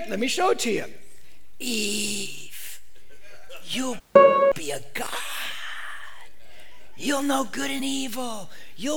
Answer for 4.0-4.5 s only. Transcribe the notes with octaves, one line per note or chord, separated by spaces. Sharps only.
C#5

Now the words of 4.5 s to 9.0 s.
be a god. You'll know good and evil. You'll